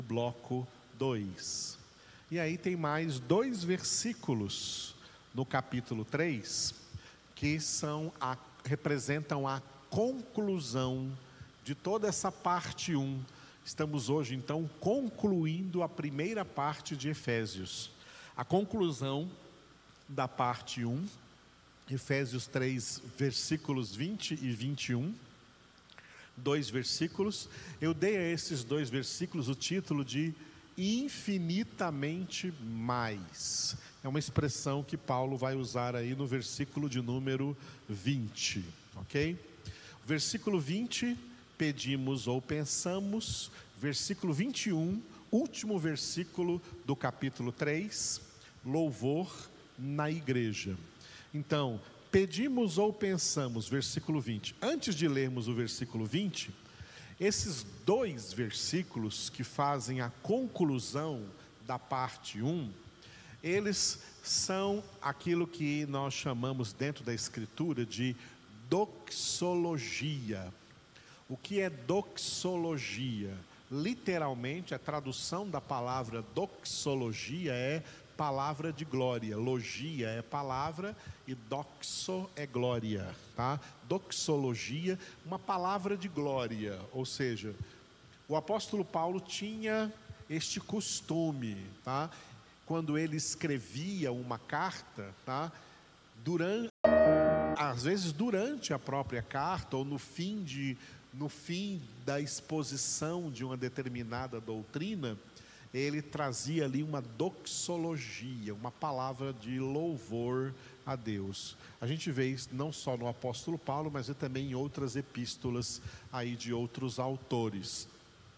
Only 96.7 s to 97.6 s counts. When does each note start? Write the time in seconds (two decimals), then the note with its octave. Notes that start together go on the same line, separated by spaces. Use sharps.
96.84 D#2 D#5
97.06 D#3
97.28 D#3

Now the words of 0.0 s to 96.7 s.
bloco 2. E aí tem mais dois versículos no capítulo 3 que são a representam a conclusão de toda essa parte 1. Estamos hoje, então, concluindo a primeira parte de Efésios. A conclusão da parte 1, Efésios 3, versículos 20 e 21. Dois versículos. Eu dei a esses dois versículos o título de infinitamente mais. É uma expressão que Paulo vai usar aí no versículo de número 20, ok? Versículo 20, pedimos ou pensamos. Versículo 21, último versículo do capítulo 3, louvor na igreja. Então, pedimos ou pensamos, versículo 20. Antes de lermos o versículo 20, esses dois versículos que fazem a conclusão da parte 1, eles são aquilo que nós chamamos dentro da Escritura de doxologia. O que é doxologia? Literalmente, a tradução da palavra doxologia é palavra de glória. Logia é palavra e doxo é glória, tá? Doxologia, uma palavra de glória, ou seja, o apóstolo Paulo tinha este costume, tá? Quando ele escrevia uma carta, tá? Durante,